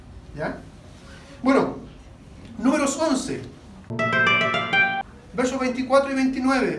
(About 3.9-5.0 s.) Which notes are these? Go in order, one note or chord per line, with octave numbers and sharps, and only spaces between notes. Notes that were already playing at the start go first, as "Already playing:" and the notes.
Already playing: A#2 A3
E5
C5
D5
E5
F5
G5